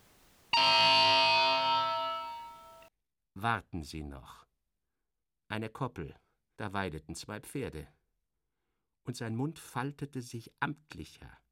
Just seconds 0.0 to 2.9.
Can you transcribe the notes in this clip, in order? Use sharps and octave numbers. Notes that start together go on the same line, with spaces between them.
E5 A#5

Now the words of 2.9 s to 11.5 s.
Warten Sie noch. Eine Koppel, da weideten zwei Pferde. Und sein Mund faltete sich amtlicher.